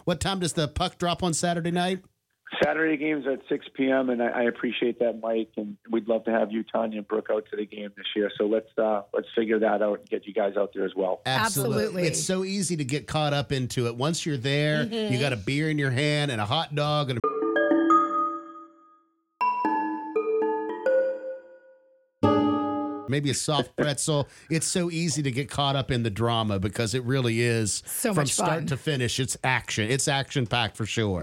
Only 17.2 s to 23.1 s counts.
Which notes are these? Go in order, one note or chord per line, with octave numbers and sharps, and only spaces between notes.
A4
E4
D5
E4
D#6
B5
D#4
A4
D#4
F4
C5
D4 G#4